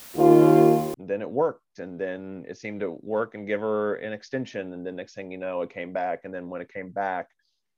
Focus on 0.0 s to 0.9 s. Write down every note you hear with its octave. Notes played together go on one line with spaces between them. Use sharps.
D#2 F4